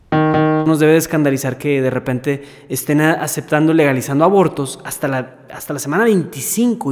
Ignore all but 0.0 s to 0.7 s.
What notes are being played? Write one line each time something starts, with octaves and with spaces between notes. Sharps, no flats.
D#3
D#3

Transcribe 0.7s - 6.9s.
nos debe de escandalizar que de repente estén aceptando, legalizando abortos hasta la, hasta la semana 25